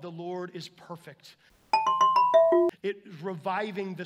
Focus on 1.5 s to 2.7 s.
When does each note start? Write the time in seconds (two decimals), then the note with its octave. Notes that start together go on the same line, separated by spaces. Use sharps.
1.73 A5
1.87 C6
2.01 C6
2.16 B5
2.34 E5
2.52 F4